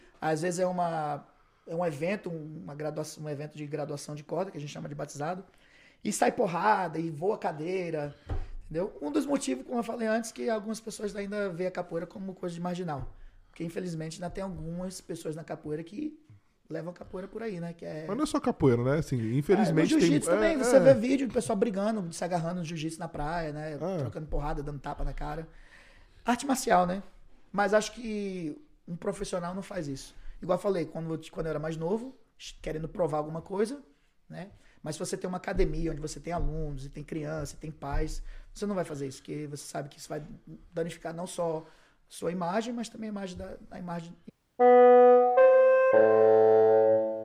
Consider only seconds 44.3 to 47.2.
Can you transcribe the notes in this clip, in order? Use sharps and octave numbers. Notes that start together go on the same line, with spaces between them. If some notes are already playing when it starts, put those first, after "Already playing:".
B3
C5
A2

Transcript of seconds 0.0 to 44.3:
Às vezes é uma é um evento, uma graduação, um evento de graduação de corda, que a gente chama de batizado. E sai porrada, e voa cadeira. Entendeu? Um dos motivos, como eu falei antes, que algumas pessoas ainda veem a capoeira como coisa de marginal. Porque infelizmente ainda tem algumas pessoas na capoeira que levam a capoeira por aí, né? Que é Mas não é só capoeira, né? Assim, é, infelizmente no tem. jiu-jitsu é, também, é. você vê vídeo de pessoal brigando, se agarrando no jiu-jitsu na praia, né? É. Trocando porrada, dando tapa na cara. Arte marcial, né? Mas acho que um profissional não faz isso. Igual eu falei, quando quando eu era mais novo, querendo provar alguma coisa, né? Mas se você tem uma academia onde você tem alunos, e tem criança, e tem pais, você não vai fazer isso, porque você sabe que isso vai danificar não só sua imagem, mas também a imagem da, a imagem,